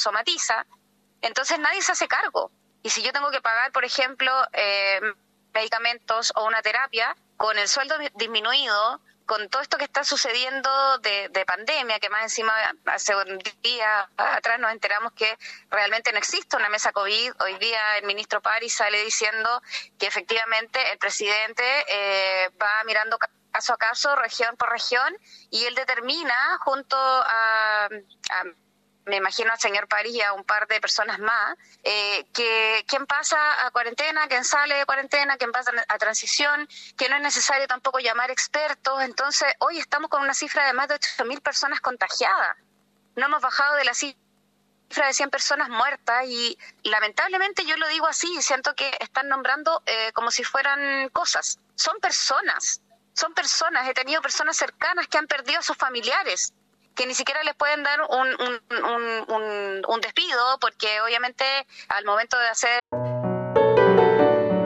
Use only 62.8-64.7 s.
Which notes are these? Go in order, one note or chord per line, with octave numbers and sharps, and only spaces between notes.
B2
F#3
B2 A4 C#5
G4 B4
F#3
F#4 A4
A2 D4 F#4
F#3